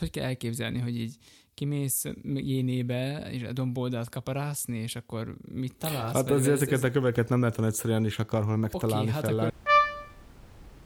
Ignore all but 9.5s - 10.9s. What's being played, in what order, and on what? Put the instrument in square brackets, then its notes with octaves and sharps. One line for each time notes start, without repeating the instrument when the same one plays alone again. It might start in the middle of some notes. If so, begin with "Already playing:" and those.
[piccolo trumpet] D5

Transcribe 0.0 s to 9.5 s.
hogy kell elképzelni, hogy így kimész jénébe, és a domboldalt kaparászni, és akkor mit találsz? Hát azért ez- ezeket a köveket nem lehet egyszerűen is akarhol Oké, megtalálni, hát akkor